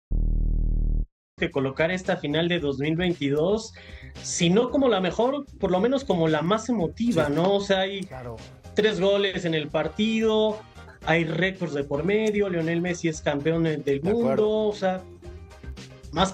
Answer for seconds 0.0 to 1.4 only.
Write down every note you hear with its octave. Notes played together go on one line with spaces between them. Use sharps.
D#1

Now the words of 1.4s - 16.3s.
que colocar esta final de 2022, si no como la mejor, por lo menos como la más emotiva, ¿no? O sea, hay tres goles en el partido, hay récords de por medio, Lionel Messi es campeón del mundo, o sea, más